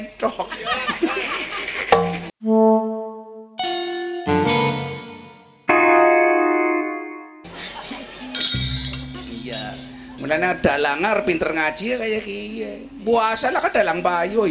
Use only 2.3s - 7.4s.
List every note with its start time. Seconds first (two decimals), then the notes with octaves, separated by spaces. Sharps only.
2.42 A3
3.59 F4 F#5
4.27 F#2 D3 F3
4.45 C#2 A#3 A4 B4
5.69 D#4 F4 F#4 G#4